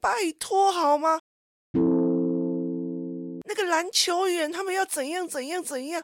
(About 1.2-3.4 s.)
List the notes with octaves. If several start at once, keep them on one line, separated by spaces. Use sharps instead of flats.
F3 C4 E4 A4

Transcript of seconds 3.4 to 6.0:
那个篮球员他们要怎样怎样怎样？